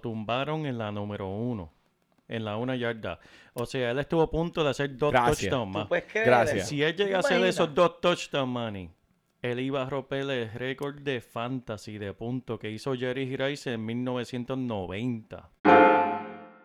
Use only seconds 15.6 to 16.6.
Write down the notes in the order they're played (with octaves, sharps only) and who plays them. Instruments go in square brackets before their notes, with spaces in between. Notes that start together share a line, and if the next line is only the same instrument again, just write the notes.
[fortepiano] G#2 F3 A3 C4 F4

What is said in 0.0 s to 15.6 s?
tumbaron en la número uno. En la una yarda. O sea, él estuvo a punto de hacer dos Gracias. touchdowns ¿Tú más. puedes creer Gracias. Si él llega a ¿Te hacer esos dos touchdowns, Manny, él iba a romper el récord de fantasy de puntos que hizo Jerry Rice en 1990.